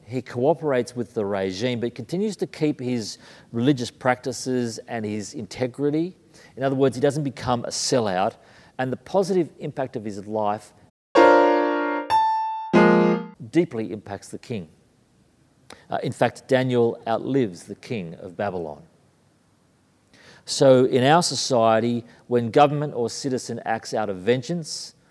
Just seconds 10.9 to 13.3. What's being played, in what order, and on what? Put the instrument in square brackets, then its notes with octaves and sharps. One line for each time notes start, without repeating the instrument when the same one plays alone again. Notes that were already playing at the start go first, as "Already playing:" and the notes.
[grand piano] D4 F4 A#4 C5 C#5
A5
F3 G#3 A#3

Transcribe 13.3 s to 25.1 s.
deeply impacts the king. Uh, in fact, Daniel outlives the king of Babylon. So, in our society, when government or citizen acts out of vengeance,